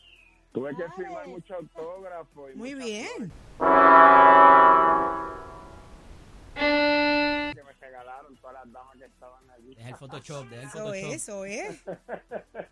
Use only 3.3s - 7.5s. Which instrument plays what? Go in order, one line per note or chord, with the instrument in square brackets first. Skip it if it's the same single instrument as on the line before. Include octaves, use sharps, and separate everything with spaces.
[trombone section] F#2 C3 E3 C#4 E4
[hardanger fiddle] D4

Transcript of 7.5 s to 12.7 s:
que me regalaron todas las damas que estaban allí. Deja el Photoshop, deja el Eso Photoshop. es, eso es.